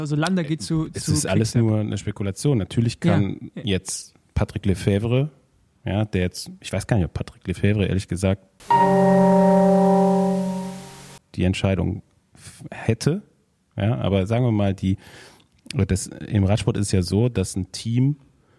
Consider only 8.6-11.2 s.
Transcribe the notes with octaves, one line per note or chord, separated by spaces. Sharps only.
C#3 F#3 G3 A#5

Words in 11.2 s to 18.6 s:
die Entscheidung hätte, ja, aber sagen wir mal, die, das, im Radsport ist ja so, dass ein Team